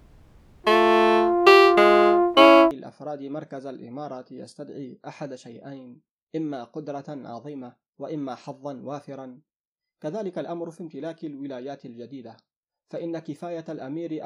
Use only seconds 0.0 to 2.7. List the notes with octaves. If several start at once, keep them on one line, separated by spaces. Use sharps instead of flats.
A3 F4
G4
G#3
C#4 E4